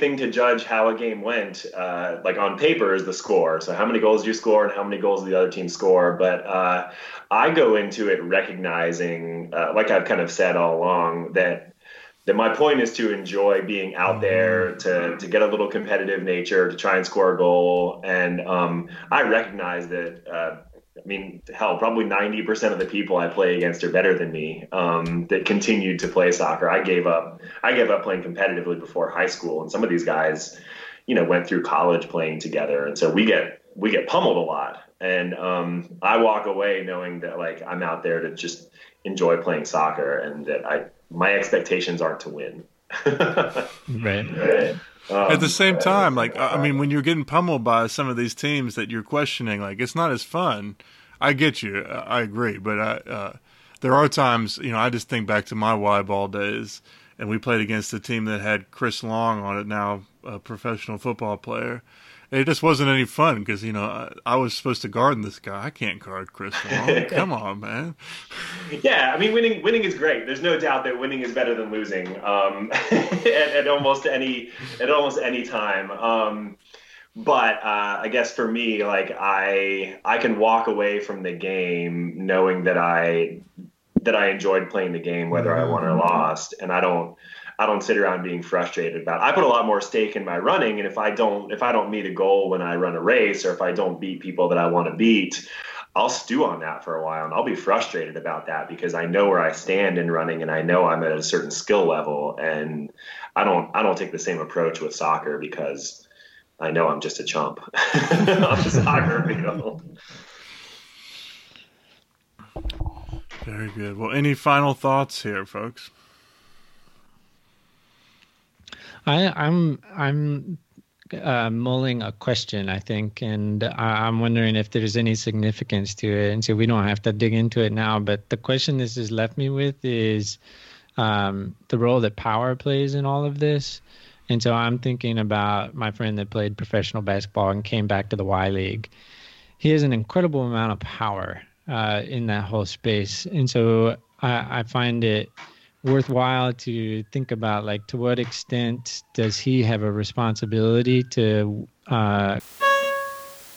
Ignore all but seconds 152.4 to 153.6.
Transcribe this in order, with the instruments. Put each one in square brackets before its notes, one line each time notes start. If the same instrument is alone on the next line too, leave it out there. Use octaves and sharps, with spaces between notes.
[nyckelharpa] C#5